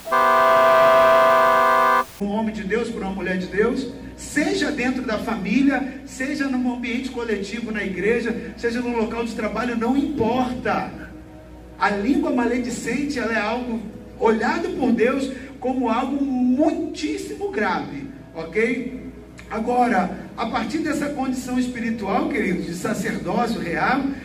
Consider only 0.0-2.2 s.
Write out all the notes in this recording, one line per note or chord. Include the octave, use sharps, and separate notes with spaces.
B3 G4 C5 E5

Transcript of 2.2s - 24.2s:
um homem de Deus, por uma mulher de Deus? Seja dentro da família, seja num ambiente coletivo na igreja, seja no local de trabalho, não importa. A língua maledicente ela é algo olhado por Deus como algo muitíssimo grave, ok? Agora, a partir dessa condição espiritual, queridos, de sacerdócio real,